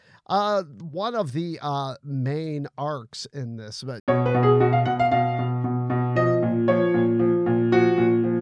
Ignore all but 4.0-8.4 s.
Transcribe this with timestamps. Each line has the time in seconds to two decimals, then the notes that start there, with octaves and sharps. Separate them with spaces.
4.08 B2 C#5
4.26 B4
4.34 B2
4.43 G#4
4.60 B2 F#4
4.73 F5
4.85 B2 F#5
5.00 F5
5.11 B2 F5
5.39 B2
5.64 B2
5.90 B2
6.15 F3 D#5
6.43 A#2
6.68 F3 C#5
6.94 A#2
7.19 F3
7.46 A#2
7.72 F3 F#4
7.98 A#2
8.24 F3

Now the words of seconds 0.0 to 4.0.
Uh, one of the uh, main arcs in this, uh,